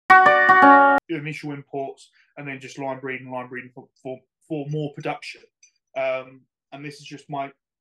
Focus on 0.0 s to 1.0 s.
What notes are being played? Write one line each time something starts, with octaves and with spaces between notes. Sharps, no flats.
F#4
D5
F#4
C#4